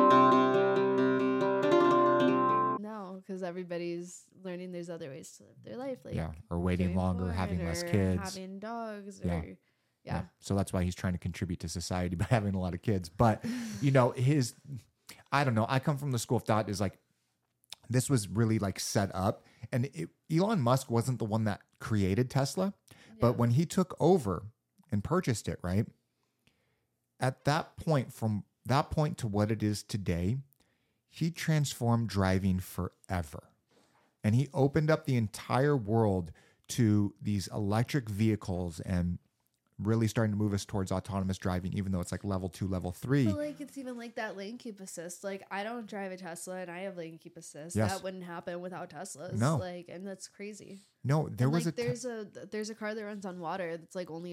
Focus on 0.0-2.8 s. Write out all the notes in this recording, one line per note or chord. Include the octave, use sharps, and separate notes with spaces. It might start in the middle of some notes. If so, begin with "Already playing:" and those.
Already playing: G3 C4 D4 F4
C3
C3
G3
G3
C3
C3
G3
G3 D4
F4
C3 D4
D4
C3
C4
G3
A3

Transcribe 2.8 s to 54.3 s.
No, because everybody's learning there's other ways to live their life. Like yeah, or waiting longer, having less kids. having dogs, Yeah. or yeah, So that's why he's trying to contribute to society by having a lot of kids. But you know, his I don't know. I come from the school of thought is like this was really like set up, and it, Elon Musk wasn't the one that created Tesla, but when he took over and purchased it, right at that point, from that point to what it is today, he transformed driving forever and he opened up the entire world to these electric vehicles and really starting to move us towards autonomous driving even though it's like level 2 level 3 But like it's even like that lane keep assist. Like I don't drive a Tesla and I have lane keep assist. Yes. That wouldn't happen without Teslas. No. Like and that's crazy. no there And, was like a te- there's a there's a car that runs on water that's like only